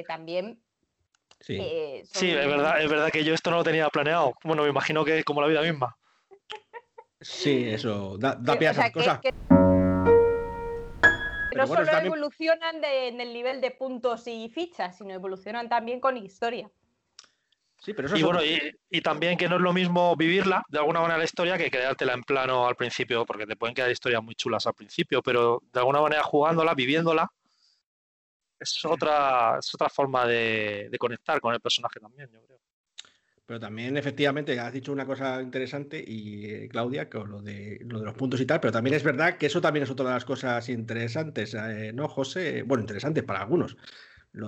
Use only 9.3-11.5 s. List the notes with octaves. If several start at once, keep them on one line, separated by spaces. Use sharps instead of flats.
F#2
A#4
G#6